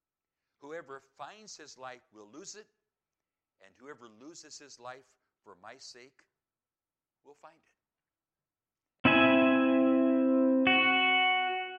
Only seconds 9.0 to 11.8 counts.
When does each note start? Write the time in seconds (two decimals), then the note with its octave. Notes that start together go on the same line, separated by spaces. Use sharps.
9.05 C4 E4 E5 G#5
10.67 F#4